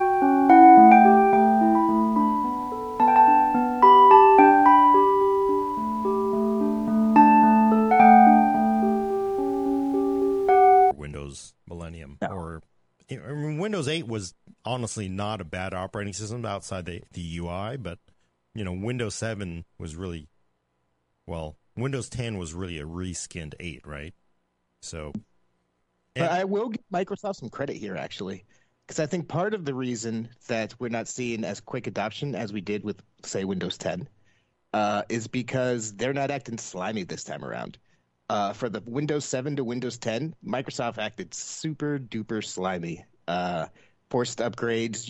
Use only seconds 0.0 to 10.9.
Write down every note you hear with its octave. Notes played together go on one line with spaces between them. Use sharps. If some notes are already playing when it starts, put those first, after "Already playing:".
Already playing: F#4 G5
C#4
E4 F#5
A3
G5
G4
A3 G5
E4
B5
A3
D4 B5
B3
A4
B3 A5
G5
A5
D4
B3
G4 B5
G4 A5
D4 G5
D4 B5
G4
G4
D4
A3
G4
A3
D4
A3
D4 A5
A3
A4
F#5
A3 G5
D4
A3
G4
G4
C#4
C#4
G4
G4
G4 F#5